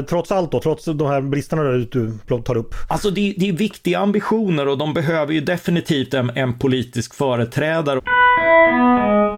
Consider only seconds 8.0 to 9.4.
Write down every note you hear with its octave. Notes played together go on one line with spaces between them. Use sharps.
B4
E4
B3
G#3